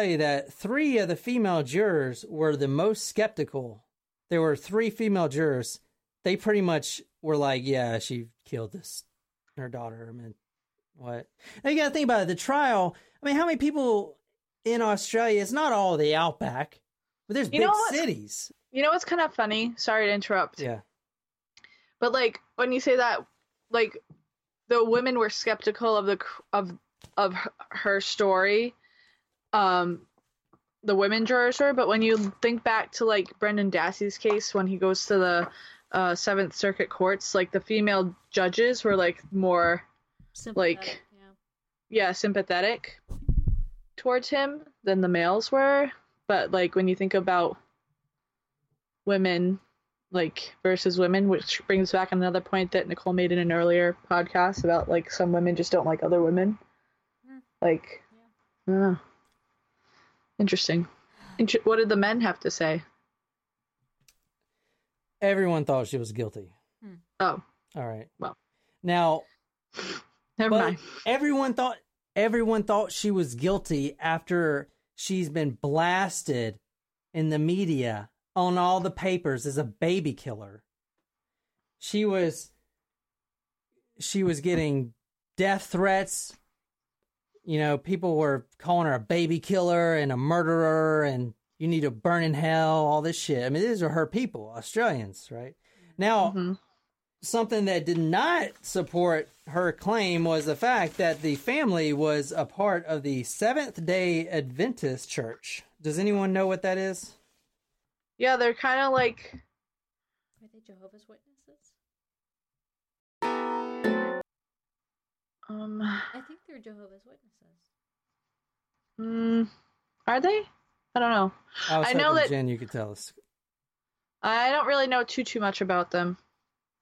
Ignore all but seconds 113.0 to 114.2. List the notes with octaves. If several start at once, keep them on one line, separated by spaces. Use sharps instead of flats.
B3 E4 G4 A4 G#5 A#5
F#3 A3 C4 F#4 A6